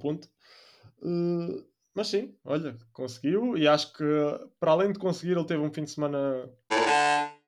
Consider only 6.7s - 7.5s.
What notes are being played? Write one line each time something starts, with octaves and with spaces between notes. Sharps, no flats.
A2
A#2
A2
D3